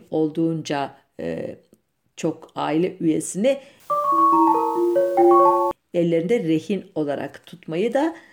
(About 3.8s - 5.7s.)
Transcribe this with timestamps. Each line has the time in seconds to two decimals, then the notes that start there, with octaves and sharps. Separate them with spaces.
3.90 D5 D6
4.04 C#6
4.12 E4
4.18 C#6
4.32 E4 A#5
4.47 A5
4.54 A#4
4.75 F4
4.96 C#5
5.17 F4 G5
5.31 C#6
5.39 C#5
5.45 A5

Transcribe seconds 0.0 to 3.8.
olduğunca e, çok aile üyesini